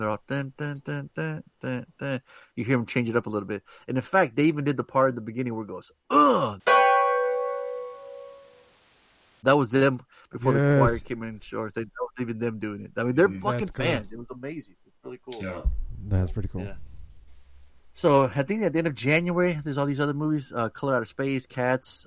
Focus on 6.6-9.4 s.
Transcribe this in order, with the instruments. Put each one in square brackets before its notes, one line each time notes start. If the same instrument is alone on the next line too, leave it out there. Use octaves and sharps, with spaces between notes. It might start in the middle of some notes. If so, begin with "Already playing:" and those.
[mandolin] B4 C#5 G5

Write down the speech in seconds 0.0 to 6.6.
They're all dun dun dun dun dun dun. You hear them change it up a little bit. And in fact, they even did the part at the beginning where it goes, "Ugh,"